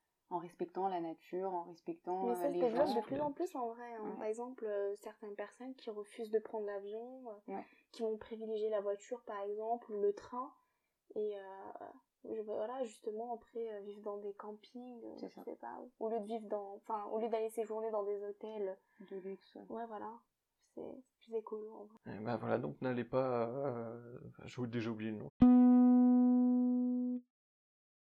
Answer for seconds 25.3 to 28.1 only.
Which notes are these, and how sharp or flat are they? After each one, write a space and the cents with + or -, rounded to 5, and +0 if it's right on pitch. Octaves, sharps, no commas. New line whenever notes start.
B3 +10